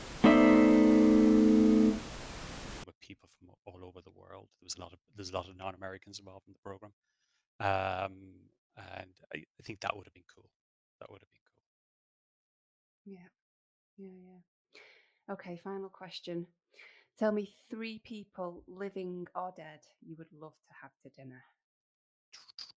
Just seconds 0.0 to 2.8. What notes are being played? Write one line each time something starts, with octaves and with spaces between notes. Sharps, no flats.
A3 B3 D#4 C5 D5 E5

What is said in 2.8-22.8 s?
with people from all over the world. There was a lot of there's a lot of non-Americans involved in the program, um, and I, I, think that would have been cool. That would have been cool. Yeah, yeah, yeah. Okay, final question. Tell me three people, living or dead, you would love to have to dinner.